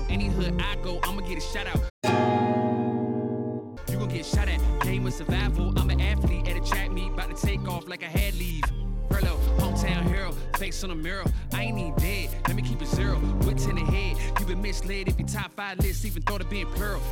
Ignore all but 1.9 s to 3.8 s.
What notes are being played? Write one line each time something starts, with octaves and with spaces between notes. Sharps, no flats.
G#2 B2 A#3 F4 G#4 D#5